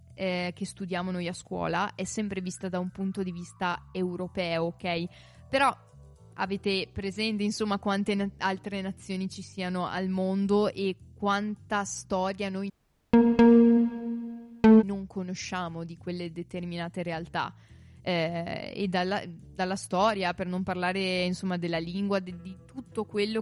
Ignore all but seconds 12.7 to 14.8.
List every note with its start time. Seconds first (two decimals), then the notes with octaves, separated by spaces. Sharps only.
13.13 A#3
13.39 A#3
14.64 A3